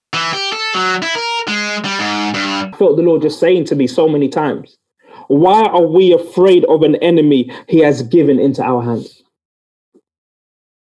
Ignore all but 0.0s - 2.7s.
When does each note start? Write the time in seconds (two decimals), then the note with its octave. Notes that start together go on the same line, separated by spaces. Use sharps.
0.14 E3
0.33 G4
0.53 A4
0.74 F#3
1.02 E4
1.15 A#4
1.48 G#3
1.85 G3
1.99 G#2
2.34 G2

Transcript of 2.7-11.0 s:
felt the Lord just saying to me so many times. Why are we afraid of an enemy he has given into our hands?